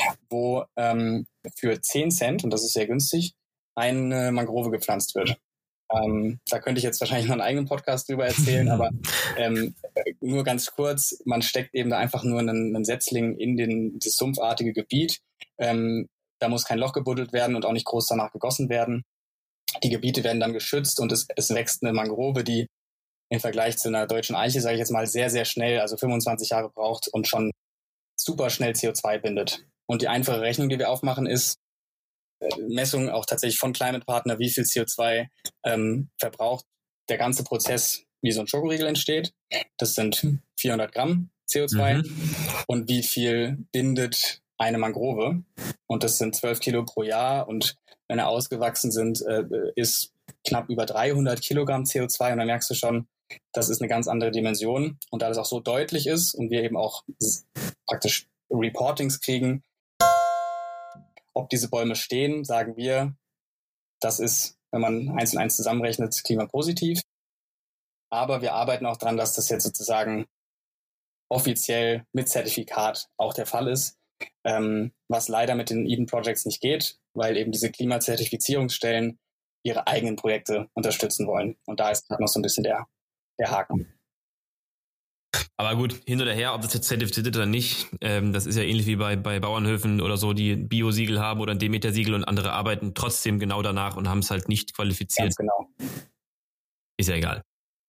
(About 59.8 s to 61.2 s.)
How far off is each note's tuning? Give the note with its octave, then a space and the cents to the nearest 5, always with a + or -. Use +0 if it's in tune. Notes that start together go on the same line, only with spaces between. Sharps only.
C5 +25 F5 -25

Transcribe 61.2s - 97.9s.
ob diese Bäume stehen, sagen wir, das ist, wenn man eins und eins zusammenrechnet, klimapositiv. Aber wir arbeiten auch dran, dass das jetzt sozusagen offiziell mit Zertifikat auch der Fall ist, ähm, was leider mit den Eden Projects nicht geht, weil eben diese Klimazertifizierungsstellen ihre eigenen Projekte unterstützen wollen. Und da ist noch so ein bisschen der, der Haken. Aber gut, hin oder her, ob das jetzt zertifiziert ist oder nicht, ähm, das ist ja ähnlich wie bei, bei Bauernhöfen oder so, die Bio-Siegel haben oder ein Demeter-Siegel und andere arbeiten trotzdem genau danach und haben es halt nicht qualifiziert. Ganz genau. Ist ja egal.